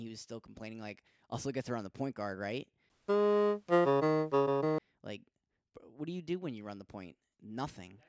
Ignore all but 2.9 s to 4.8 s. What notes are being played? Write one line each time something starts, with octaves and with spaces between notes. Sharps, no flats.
G#3
F3
C#3
D#3
C#3
C#3
D#3